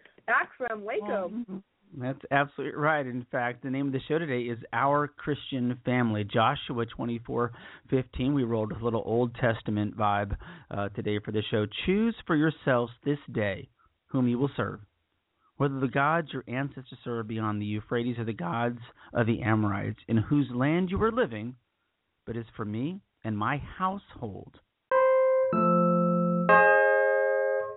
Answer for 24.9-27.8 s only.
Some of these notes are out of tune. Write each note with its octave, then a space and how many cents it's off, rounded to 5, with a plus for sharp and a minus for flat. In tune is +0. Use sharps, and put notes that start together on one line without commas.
C5 +0 B5 +0
F3 +0 A3 +0 E6 +0
G#4 +5 C5 +40 D#5 +0